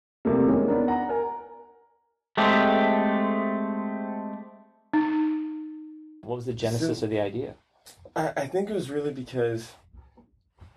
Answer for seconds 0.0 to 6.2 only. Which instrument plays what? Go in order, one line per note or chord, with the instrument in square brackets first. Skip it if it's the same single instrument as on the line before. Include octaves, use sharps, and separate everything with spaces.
[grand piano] C2 C3 G3 A3 A#3
D#3 G#3 A#3 C#4
B3 D4 A#4
F#5 A#5
A#4 G#5
[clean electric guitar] G#3 A3 C4 G4
[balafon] D#4